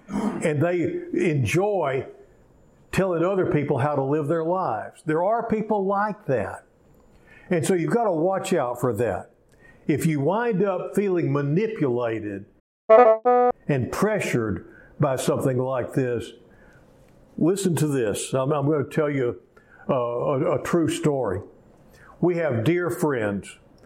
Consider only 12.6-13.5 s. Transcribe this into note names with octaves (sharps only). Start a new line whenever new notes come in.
A3
B3
A3
B3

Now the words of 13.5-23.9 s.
and pressured by something like this, listen to this. I'm, I'm going to tell you uh, a, a, true story. We have dear friends,